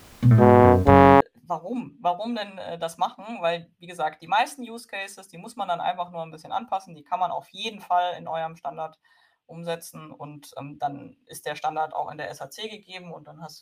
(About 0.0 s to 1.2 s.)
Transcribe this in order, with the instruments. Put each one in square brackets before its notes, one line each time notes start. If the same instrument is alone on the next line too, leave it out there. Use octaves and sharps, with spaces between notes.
[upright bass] B2
A2
[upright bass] G#2 [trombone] B2
[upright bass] F#2
[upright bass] F#2 [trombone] C#3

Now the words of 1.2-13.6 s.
warum? Warum denn äh, das machen? Weil, wie gesagt, die meisten Use Cases, die muss man dann einfach nur ein bisschen anpassen. Die kann man auf jeden Fall in eurem Standard umsetzen und ähm, dann ist der Standard auch in der SAC gegeben und dann has,